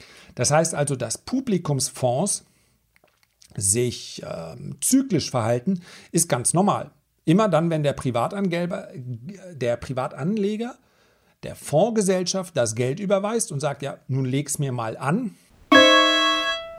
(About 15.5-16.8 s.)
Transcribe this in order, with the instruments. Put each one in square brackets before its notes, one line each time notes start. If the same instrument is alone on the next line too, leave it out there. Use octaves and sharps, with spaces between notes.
[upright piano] D#4 C5 [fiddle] E5 [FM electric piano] C#6 G#6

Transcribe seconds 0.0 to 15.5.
Das heißt also, dass Publikumsfonds sich äh, zyklisch verhalten, ist ganz normal. Immer dann, wenn der Privatangeber, der Privatanleger der Fondsgesellschaft das Geld überweist und sagt, ja, nun leg's mir mal an